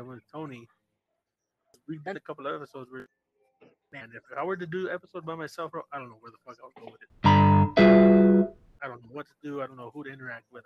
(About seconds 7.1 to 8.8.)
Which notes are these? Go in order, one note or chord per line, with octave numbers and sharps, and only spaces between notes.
G2 D3 A#5 B5
G3 F4 F#4 G#4 B4 E5